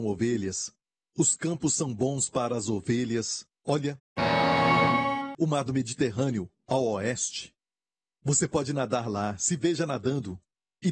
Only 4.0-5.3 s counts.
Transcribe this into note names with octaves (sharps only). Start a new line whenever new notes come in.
E2 A#2 C#4 C#5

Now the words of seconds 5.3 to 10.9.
o mar do Mediterrâneo, ao oeste. Você pode nadar lá, se veja nadando e